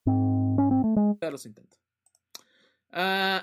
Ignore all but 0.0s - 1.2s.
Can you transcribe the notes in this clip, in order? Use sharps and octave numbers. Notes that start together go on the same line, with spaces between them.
G#2 C4
C#4
C4
A3
G#3